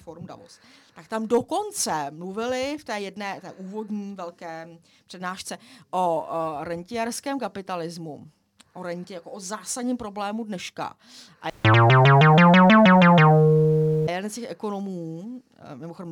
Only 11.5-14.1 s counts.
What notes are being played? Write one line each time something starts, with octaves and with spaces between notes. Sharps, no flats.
A2
A#2
C3
C#3
D#3
F3
F#3
A3
F#3
F3
D#3